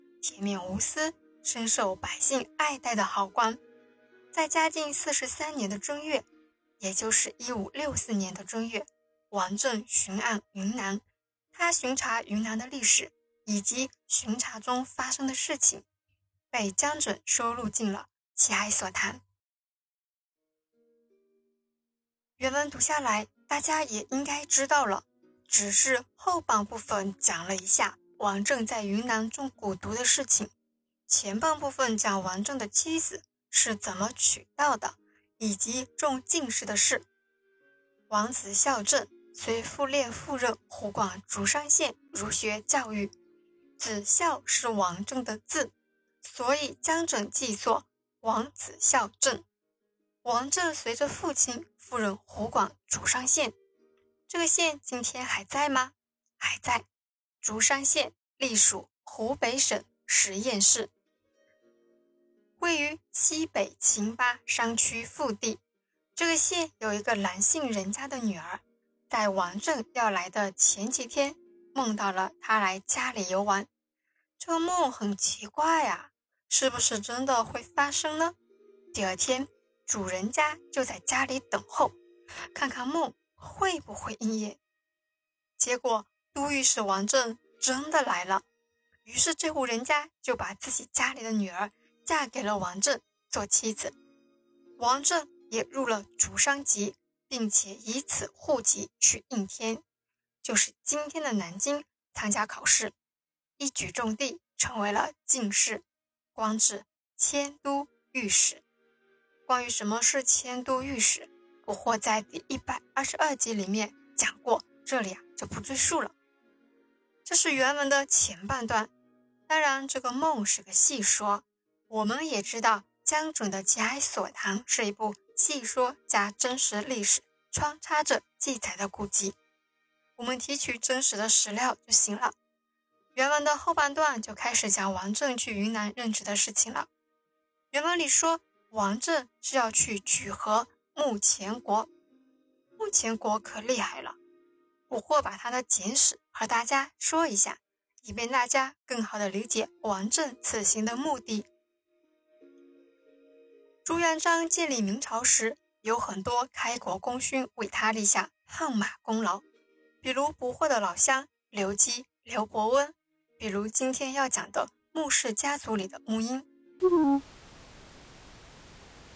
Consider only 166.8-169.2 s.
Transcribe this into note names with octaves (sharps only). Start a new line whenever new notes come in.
F#4
F4
D#4
C#4